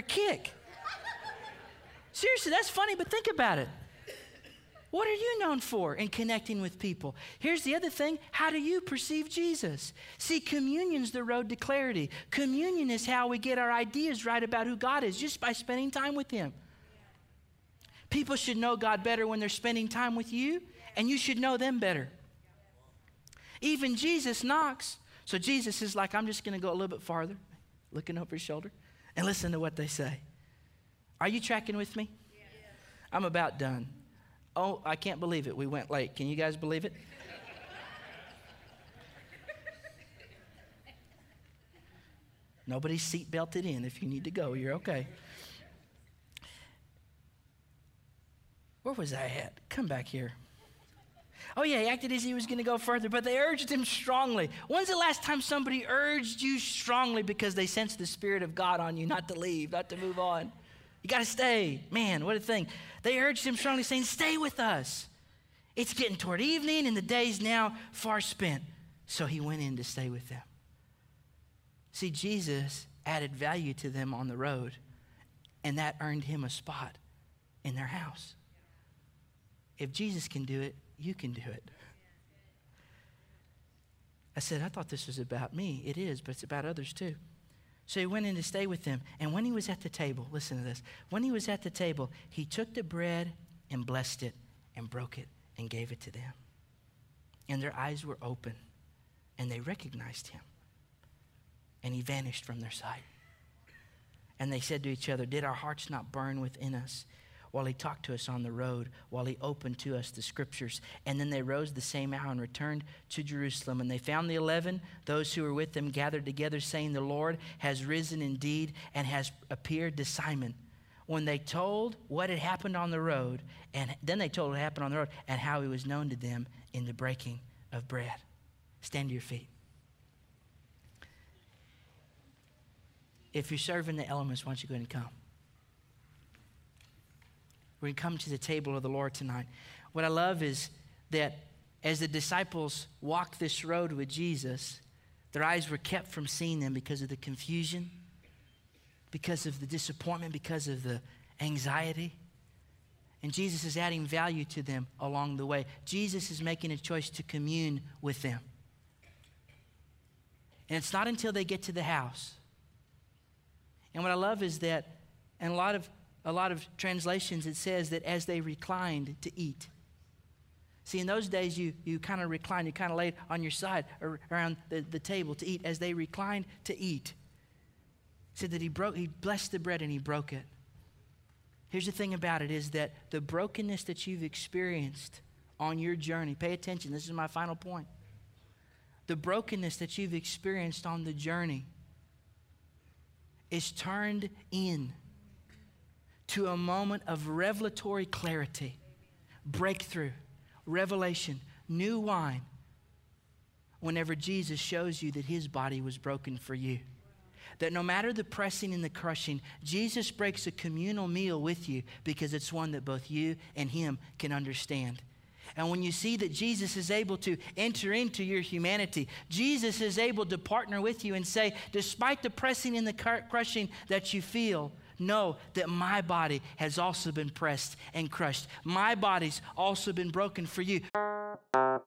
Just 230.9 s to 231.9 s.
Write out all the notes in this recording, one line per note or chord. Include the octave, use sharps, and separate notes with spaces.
G#3
C3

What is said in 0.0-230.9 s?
a kick? Seriously, that's funny, but think about it. What are you known for in connecting with people? Here's the other thing how do you perceive Jesus? See, communion's the road to clarity. Communion is how we get our ideas right about who God is, just by spending time with Him. People should know God better when they're spending time with you, and you should know them better. Even Jesus knocks. So Jesus is like, I'm just going to go a little bit farther, looking over his shoulder, and listen to what they say. Are you tracking with me? I'm about done. Oh, I can't believe it. We went late. Can you guys believe it? Nobody's seat belted in. If you need to go, you're okay. Where was I at? Come back here. Oh, yeah, he acted as he was going to go further, but they urged him strongly. When's the last time somebody urged you strongly because they sensed the Spirit of God on you not to leave, not to move on? You got to stay. Man, what a thing. They urged him strongly, saying, Stay with us. It's getting toward evening, and the day's now far spent. So he went in to stay with them. See, Jesus added value to them on the road, and that earned him a spot in their house. If Jesus can do it, you can do it. I said, I thought this was about me. It is, but it's about others too. So he went in to stay with them. And when he was at the table, listen to this. When he was at the table, he took the bread and blessed it and broke it and gave it to them. And their eyes were open and they recognized him. And he vanished from their sight. And they said to each other, Did our hearts not burn within us while he talked to us on the road, while he opened to us the scriptures. And then they rose the same hour and returned to Jerusalem. And they found the eleven, those who were with them gathered together, saying, The Lord has risen indeed and has appeared to Simon. When they told what had happened on the road, and then they told what happened on the road and how he was known to them in the breaking of bread. Stand to your feet. If you're serving the elements, why don't you go ahead and come? We're going to come to the table of the Lord tonight. What I love is that as the disciples walked this road with Jesus, their eyes were kept from seeing them because of the confusion, because of the disappointment, because of the anxiety. And Jesus is adding value to them along the way. Jesus is making a choice to commune with them. And it's not until they get to the house. And what I love is that, and a lot of a lot of translations, it says that as they reclined to eat. See, in those days, you, you kind of reclined, you kind of laid on your side around the, the table to eat. As they reclined to eat, said that he broke, he blessed the bread and he broke it. Here's the thing about it is that the brokenness that you've experienced on your journey, pay attention, this is my final point. The brokenness that you've experienced on the journey is turned in to a moment of revelatory clarity, breakthrough, revelation, new wine, whenever Jesus shows you that his body was broken for you. That no matter the pressing and the crushing, Jesus breaks a communal meal with you because it's one that both you and him can understand. And when you see that Jesus is able to enter into your humanity, Jesus is able to partner with you and say, despite the pressing and the crushing that you feel, know that my body has also been pressed and crushed. My body's also been broken for you.